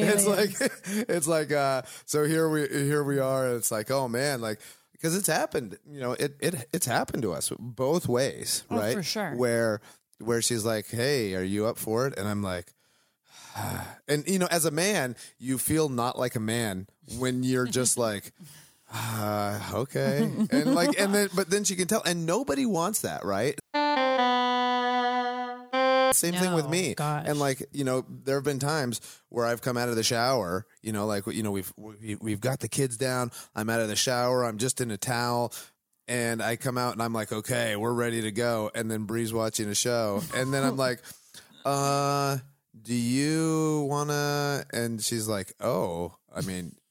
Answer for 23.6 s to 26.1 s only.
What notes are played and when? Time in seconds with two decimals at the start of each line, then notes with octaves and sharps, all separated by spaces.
23.75 D4
23.96 C4
24.18 B3
25.74 C4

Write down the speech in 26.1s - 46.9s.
Same thing with me. Gosh. and like you know there have been times where i've come out of the shower you know like you know we've we, we've got the kids down i'm out of the shower i'm just in a towel and i come out and i'm like okay we're ready to go. And then Brie's watching a show and then i'm like uh do you wanna and she's like oh i mean